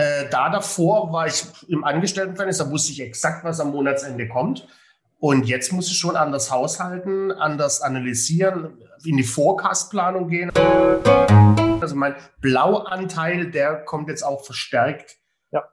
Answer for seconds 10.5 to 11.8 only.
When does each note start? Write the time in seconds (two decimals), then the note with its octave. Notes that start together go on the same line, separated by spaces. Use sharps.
10.55 D3 E3 F#3
11.05 F3 B3 C#4
11.28 G#2
11.57 E4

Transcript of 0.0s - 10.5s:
Äh, da davor war ich im Angestelltenverhältnis, da wusste ich exakt, was am Monatsende kommt. Und jetzt muss ich schon anders haushalten, anders analysieren, in die Forecast-Planung gehen.